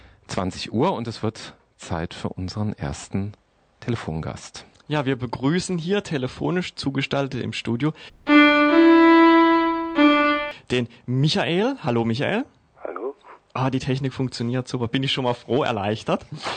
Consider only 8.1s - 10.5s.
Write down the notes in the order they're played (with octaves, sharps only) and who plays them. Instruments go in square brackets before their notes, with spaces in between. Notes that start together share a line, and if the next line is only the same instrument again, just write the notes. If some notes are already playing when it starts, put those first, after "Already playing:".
[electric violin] D4
E4
D4